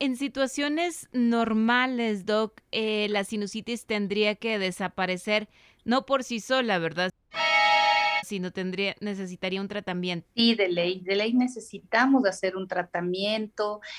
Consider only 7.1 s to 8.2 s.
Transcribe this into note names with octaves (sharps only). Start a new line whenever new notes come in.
D#5 E5 G#5 A#5 C#7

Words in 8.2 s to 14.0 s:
Sino tendría, necesitaría un tratamiento. Sí, de ley, de ley necesitamos hacer un tratamiento,